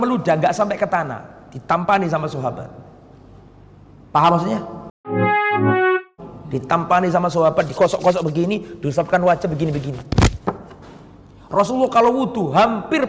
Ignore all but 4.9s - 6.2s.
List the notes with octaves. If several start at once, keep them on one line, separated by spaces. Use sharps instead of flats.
A2 F#3 C4 G#4
A2 G#3 C#4 F#4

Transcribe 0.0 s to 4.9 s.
meludah nggak sampai ke tanah ditampani sama sahabat. Paham maksudnya?